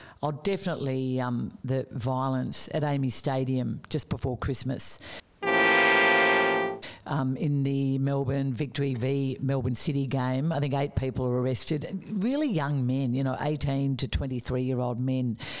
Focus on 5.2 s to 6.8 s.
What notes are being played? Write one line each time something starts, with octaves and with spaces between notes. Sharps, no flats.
A2 E3 F3 A#3 C#4 G4